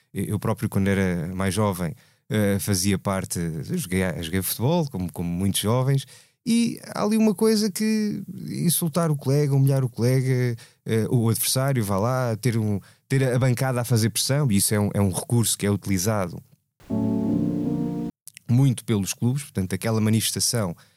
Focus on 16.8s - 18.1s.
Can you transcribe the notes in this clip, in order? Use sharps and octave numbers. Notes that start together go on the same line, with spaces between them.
A2 F#3 A3 C#4
D3 F3 A#3
D3 F3 A#3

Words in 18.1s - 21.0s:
muito pelos clubes, portanto, aquela manifestação